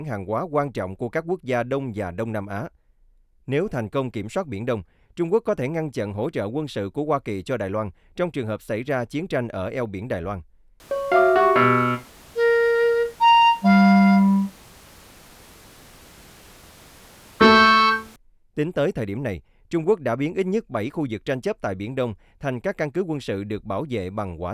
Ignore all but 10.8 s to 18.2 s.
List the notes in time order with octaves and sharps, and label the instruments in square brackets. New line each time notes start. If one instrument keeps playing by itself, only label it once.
[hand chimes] C#5
[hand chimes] F#4 E5 D6 [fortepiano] F5
[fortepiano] F#4 [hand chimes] G4
[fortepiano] B2 [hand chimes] E6 F6 C#7
[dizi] A#4
A#5
[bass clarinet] G3 [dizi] F5
[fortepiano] A3 [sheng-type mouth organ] C#6 E6 G6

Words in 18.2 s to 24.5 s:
Tính tới thời điểm này, Trung Quốc đã biến ít nhất 7 khu vực tranh chấp tại Biển Đông thành các căn cứ quân sự được bảo vệ bằng quả